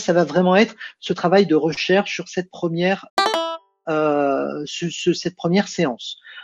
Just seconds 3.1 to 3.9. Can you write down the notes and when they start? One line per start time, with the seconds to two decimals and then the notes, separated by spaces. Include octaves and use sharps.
3.18 G4
3.26 A4
3.34 E4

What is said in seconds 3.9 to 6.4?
euh, sur cette première séance.